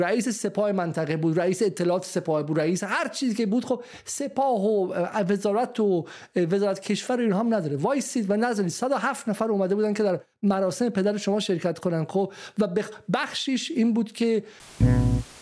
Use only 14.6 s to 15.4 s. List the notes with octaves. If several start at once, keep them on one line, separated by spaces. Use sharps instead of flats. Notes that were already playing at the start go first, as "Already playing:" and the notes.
A1 B2